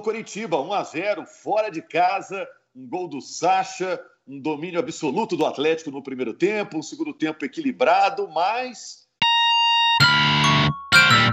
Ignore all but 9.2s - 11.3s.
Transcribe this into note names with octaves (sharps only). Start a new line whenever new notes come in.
A#5
D2 B5 F6
C#6
F#4 C5 F6 G6 D7
A#2 G3 E6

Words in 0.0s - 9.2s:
Coritiba 1 a 0 fora de casa, um gol do Sacha, um domínio absoluto do Atlético no primeiro tempo, um segundo tempo equilibrado, mas